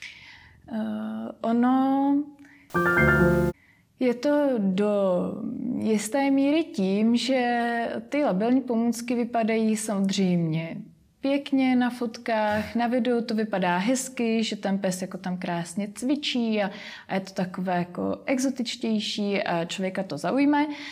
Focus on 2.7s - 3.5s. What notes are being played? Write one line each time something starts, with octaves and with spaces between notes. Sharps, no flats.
F3 D6 G6
F6 A6
D2 G6 C7
F6 A6
F3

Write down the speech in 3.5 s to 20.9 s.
je to do jisté míry tím, že ty labilní pomůcky vypadají samozřejmě pěkně na fotkách, na videu to vypadá hezky, že ten pes jako tam krásně cvičí a, a je to takové jako exotičtější a člověka to zaujme,